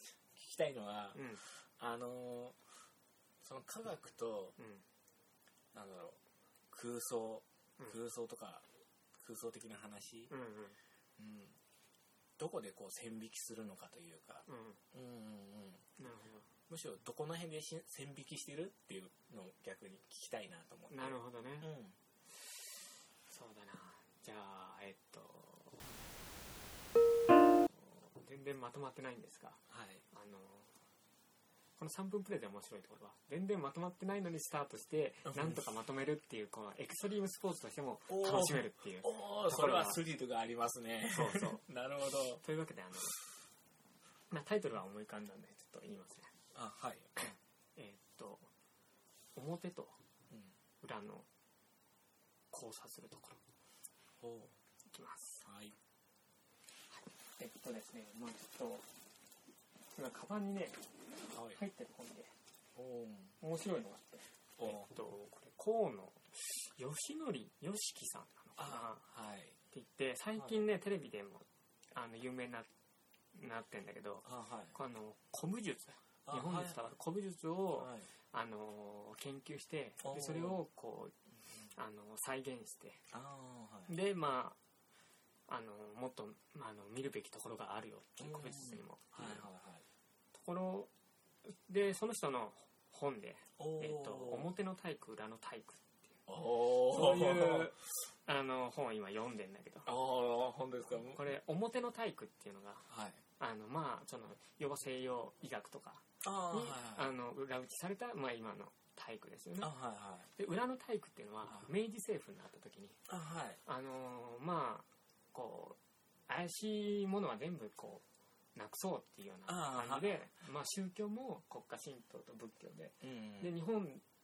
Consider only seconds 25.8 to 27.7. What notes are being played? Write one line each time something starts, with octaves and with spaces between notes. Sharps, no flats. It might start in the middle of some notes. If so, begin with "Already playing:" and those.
A#4
D4 D#4 F4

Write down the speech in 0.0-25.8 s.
きたいのは、うんあのーその科学と、うんなんだろう、空想、うん空想とか、空想的な話、うんうんうん。どこでこう線引きするのかというか、うんうんうんうん。なるむしろどこの辺でし線引きしてるっていうのを逆に聞きたいなと思って。ほどなるほどね、うん。そうだなじゃあえっと